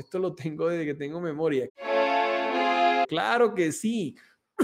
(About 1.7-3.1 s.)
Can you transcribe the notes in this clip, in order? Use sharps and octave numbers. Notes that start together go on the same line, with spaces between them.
A3 C#4 F4 C#5
C4 F4 G#4